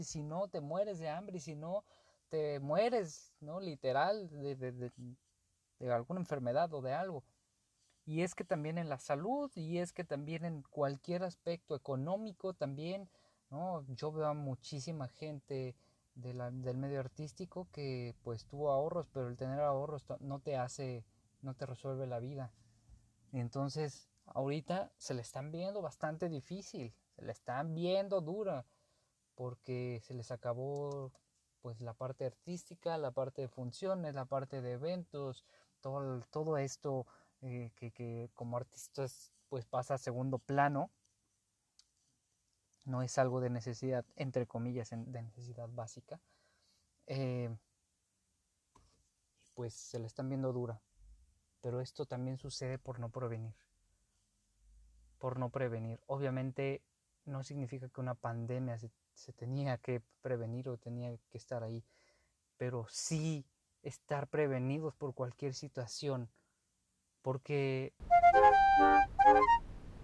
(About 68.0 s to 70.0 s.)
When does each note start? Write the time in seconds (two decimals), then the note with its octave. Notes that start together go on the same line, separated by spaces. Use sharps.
68.10 F5
68.22 F5
68.33 F4 G#4 C5 G5
68.41 G#5
68.50 G5
68.78 D4 G4 A#4
69.17 G5
69.24 D4 G#4 C5 G#5
69.35 G5
69.42 C6
69.47 A#5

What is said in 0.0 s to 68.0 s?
si no, te mueres de hambre y si no, te mueres, ¿no? Literal, de, de alguna enfermedad o de algo. Y es que también en la salud y es que también en cualquier aspecto económico también, ¿no? Yo veo a muchísima gente del medio artístico que pues tuvo ahorros, pero el tener ahorros no te hace, no te resuelve la vida. Entonces ahorita se le están viendo bastante difícil, se le están viendo dura, porque se les acabó pues la parte artística, la parte de funciones, la parte de eventos, todo, todo esto eh, que, que como artistas pues pasa a segundo plano no es algo de necesidad, entre comillas, de necesidad básica, eh, pues se le están viendo dura. Pero esto también sucede por no prevenir. Por no prevenir. Obviamente no significa que una pandemia se, tenía que prevenir o tenía que estar ahí, pero sí estar prevenidos por cualquier situación. Porque